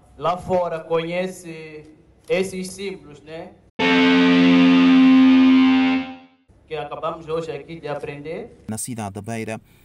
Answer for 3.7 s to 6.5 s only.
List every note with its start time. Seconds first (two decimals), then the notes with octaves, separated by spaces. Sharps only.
3.80 C4 A4